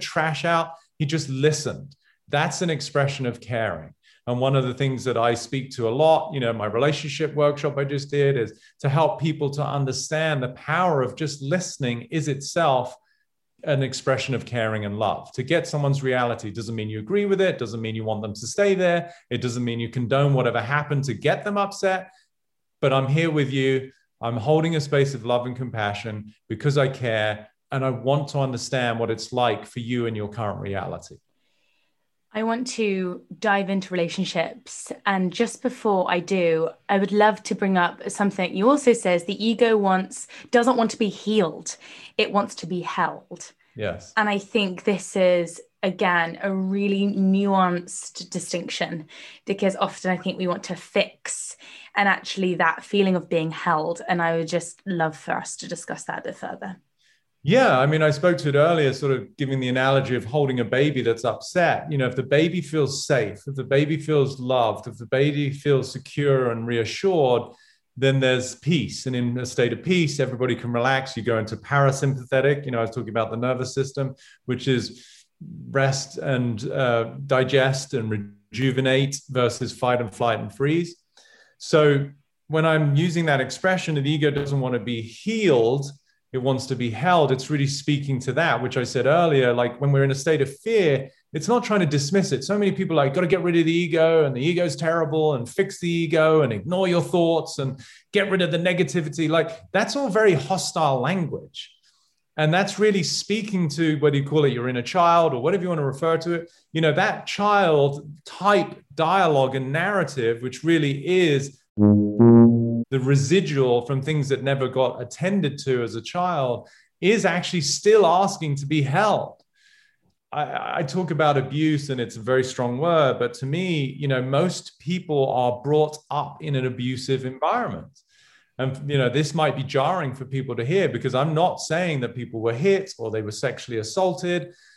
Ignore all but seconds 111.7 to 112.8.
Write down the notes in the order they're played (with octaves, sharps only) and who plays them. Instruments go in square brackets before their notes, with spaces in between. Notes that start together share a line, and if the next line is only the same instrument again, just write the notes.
[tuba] G#2
A#2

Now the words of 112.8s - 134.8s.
the residual from things that never got attended to as a child, is actually still asking to be held. I, I, talk about abuse and it's a very strong word, but to me, you know, most people are brought up in an abusive environment. And, you know, this might be jarring for people to hear because I'm not saying that people were hit or they were sexually assaulted.